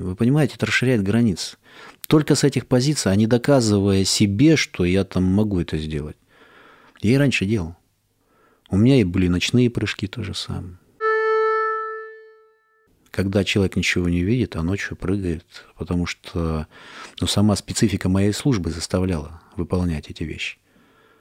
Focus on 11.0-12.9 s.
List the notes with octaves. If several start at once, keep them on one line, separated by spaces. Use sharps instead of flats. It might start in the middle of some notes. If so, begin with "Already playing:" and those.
Already playing: A4